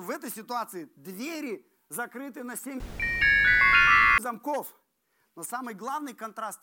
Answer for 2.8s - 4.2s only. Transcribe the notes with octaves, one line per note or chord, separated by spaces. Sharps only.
A#6 D7
G#6 A6 C#7 F7
F#6 B6
C#6 C7
F6 F#6 A6 D#7 F7
D6 E6 B6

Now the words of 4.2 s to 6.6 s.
замков– но самый главный контраст